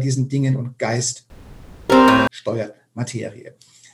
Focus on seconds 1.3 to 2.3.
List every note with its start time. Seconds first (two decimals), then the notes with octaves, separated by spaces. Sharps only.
1.90 C4 G4 A#4 C5
2.08 A2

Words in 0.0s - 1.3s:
diesen Dingen und Geist